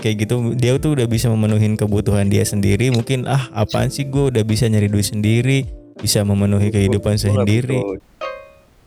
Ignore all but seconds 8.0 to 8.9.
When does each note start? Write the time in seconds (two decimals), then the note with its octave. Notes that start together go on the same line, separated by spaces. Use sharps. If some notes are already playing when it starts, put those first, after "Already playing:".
8.21 C5 C#5 D#5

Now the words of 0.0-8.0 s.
kayak gitu dia tuh udah bisa memenuhi kebutuhan dia sendiri. Mungkin ah apaan sih gue udah bisa nyari duit sendiri bisa memenuhi kehidupan sendiri.